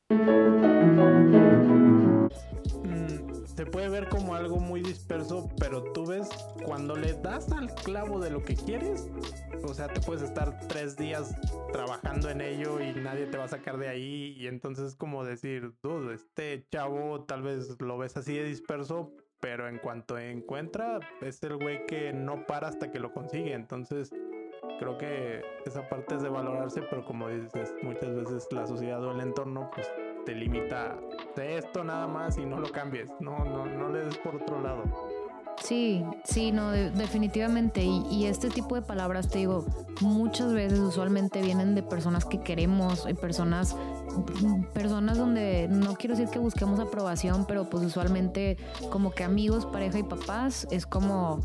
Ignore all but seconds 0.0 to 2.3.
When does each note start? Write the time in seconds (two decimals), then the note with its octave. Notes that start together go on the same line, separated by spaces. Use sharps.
0.10 A3
0.27 E4 A4 C#5
0.46 A3
0.63 D#4 F#4
0.81 E3
0.98 B3 F#4 C#5
1.16 E3
1.33 A3 D#4 G#4 B4
1.50 B2
1.68 G#3 B3 E4
1.86 A2
2.03 F#3 C#4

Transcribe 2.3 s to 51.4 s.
mm, se puede ver como algo muy disperso, pero tú ves cuando le das al clavo de lo que quieres, o sea, te puedes estar tres días trabajando en ello y nadie te va a sacar de ahí. Y entonces es como decir, dude, este chavo tal vez lo ves así de disperso, pero en cuanto encuentra, es el güey que no para hasta que lo consigue. Entonces, creo que esa parte es de valorarse, pero como dices, muchas veces la sociedad o el entorno, pues te limita esto nada más y no lo cambies. No, no, no le des por otro lado. Sí, sí, no, definitivamente. Y, este tipo de palabras, te digo, muchas veces usualmente vienen de personas que queremos, y personas, personas donde no quiero decir que busquemos aprobación, pero pues usualmente como que amigos, pareja y papás es como